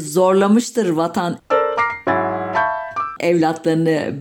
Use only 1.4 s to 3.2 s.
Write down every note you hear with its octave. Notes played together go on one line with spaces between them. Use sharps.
A4 A#4 C5 D5 A5 E6
A#5 D6 F6 A#6 C7
C7
G#2 F#3 E4 G#5 A6
E5 F5 A5 B5 C#6 G6
D6 E6